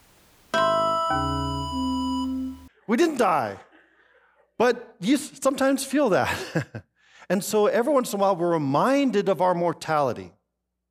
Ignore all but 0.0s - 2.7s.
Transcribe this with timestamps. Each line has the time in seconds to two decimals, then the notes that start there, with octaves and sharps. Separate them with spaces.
0.54 G#1 E5 B5 C6 G6
1.10 D#2 C#3
1.73 C4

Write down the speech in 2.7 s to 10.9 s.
We didn't die. But you sometimes feel that. and so every once in a while, we're reminded of our mortality.